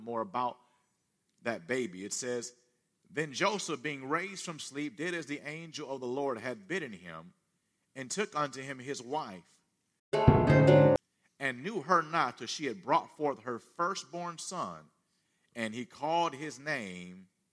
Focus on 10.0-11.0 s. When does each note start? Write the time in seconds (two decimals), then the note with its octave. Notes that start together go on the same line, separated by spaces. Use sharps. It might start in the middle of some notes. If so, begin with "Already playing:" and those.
10.13 G#3 A3
10.27 A#2
10.47 G#2 D3 C#4 D#4 C5
10.67 F#3 D4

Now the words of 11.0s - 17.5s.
and knew her not till she had brought forth her firstborn son, and he called his name